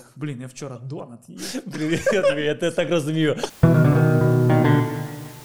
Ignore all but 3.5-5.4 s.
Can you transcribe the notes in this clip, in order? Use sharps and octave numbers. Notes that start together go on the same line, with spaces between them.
B2 E3
D#3
D3
B2 D#3
B2
A#2 D#3
D3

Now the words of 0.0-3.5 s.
Блін, я вчора донат їв. Блін, я я тебе так розумію.